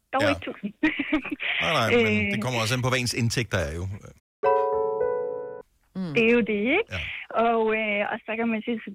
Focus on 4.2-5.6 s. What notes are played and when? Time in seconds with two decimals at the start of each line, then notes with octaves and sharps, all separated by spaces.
4.43 G#4 A4 C#5 F#5 B5
4.73 A4
5.00 B4